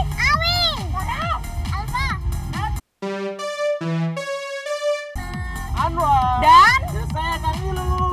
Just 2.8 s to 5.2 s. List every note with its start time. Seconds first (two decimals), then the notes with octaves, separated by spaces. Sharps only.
3.02 G3
3.39 D5
3.81 E3
4.16 C#5
4.66 D5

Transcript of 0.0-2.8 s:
Amin. Alfa.